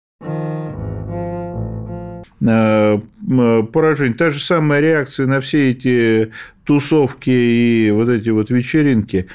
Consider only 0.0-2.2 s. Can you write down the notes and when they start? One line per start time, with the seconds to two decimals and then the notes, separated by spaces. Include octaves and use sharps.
0.22 D#3 F3
0.73 G#1 E2
1.10 F3
1.52 A1
1.86 F3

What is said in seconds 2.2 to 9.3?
э, м, поражения. Та же самая реакция на все эти тусовки и вот эти вот вечеринки.